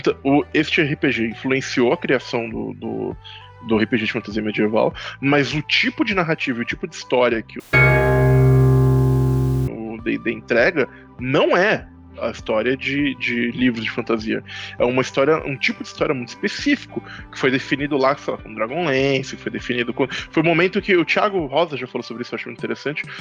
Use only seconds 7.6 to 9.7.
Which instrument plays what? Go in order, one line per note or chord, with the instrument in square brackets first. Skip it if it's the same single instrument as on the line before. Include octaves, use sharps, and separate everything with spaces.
[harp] C2 F4 D#5 G#6 C#7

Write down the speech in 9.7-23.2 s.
o D&D entrega não é a história de, de livros de fantasia. É uma história, um tipo de história muito específico, que foi definido lá, sei lá, com Dragonlance, foi definido com... Foi o momento que o Thiago Rosa já falou sobre isso, eu acho muito interessante,